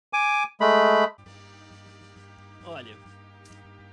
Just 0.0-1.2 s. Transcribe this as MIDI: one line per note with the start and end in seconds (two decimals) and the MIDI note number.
0.13 0.44 80
0.13 0.44 86
0.61 1.04 56
0.61 1.04 57
0.61 1.04 83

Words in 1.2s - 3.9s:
Olha.